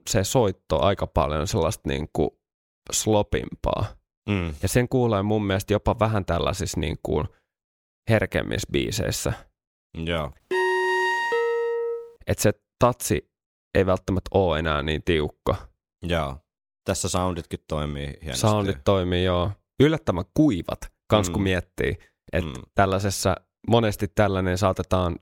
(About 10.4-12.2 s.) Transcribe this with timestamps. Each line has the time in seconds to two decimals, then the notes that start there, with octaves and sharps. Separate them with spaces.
10.51 F#4 A#5
11.32 A#4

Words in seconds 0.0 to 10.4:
se soitto aika paljon sellaista niin kuin slopimpaa. Mm. Ja sen kuulee mun mielestä jopa vähän tällaisissa niin kuin herkemmissä biiseissä. Joo.